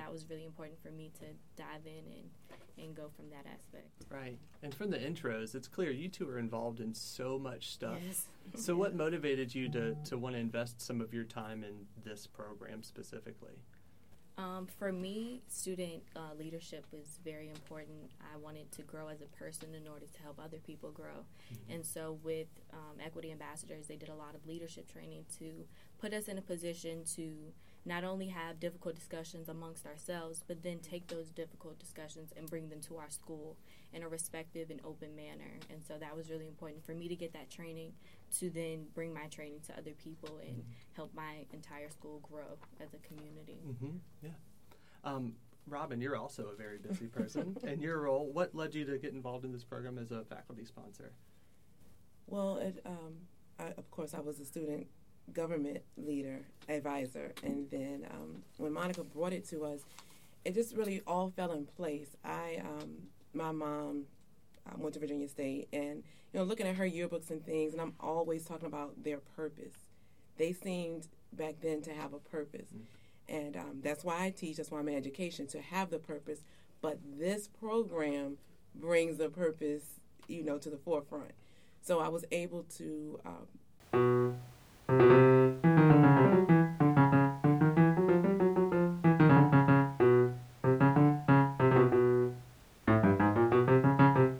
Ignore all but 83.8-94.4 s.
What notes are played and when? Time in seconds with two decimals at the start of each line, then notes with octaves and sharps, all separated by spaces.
83.93 B2
84.89 C3
85.00 B2
85.10 C3
85.64 E3
85.77 D#3
85.90 D3
86.03 C#3
86.16 C3
86.25 G3
86.32 F#3
86.49 E3
86.80 D3
86.97 C#3
87.12 C#3
87.44 D3
87.61 D#3
87.77 E3
87.97 F#3
88.08 F3
88.24 G3
88.40 F#3
88.56 F#3
88.72 F3
89.04 E3
89.20 D#3
89.29 C#3
89.36 D3
89.52 C#3
89.68 C#3
90.00 B2
90.64 C3
90.80 C#3
90.96 D3
91.28 C#3
91.60 C3
91.71 C3
91.76 B2
91.92 B2
92.87 A2
93.03 G2
93.20 G#2
93.36 A#2
93.52 B2
93.68 C3
93.84 C#3
93.99 C#3
94.15 C3